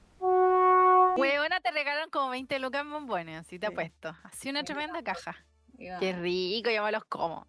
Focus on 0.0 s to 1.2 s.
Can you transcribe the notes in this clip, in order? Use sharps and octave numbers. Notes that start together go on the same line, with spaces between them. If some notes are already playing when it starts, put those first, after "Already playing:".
F#4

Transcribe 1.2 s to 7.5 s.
Weona, te regalaron como 20 lucas en bombones, así te Sí. apuesto. Así una tremenda caja. "Ah, Qué rico, yo me los como.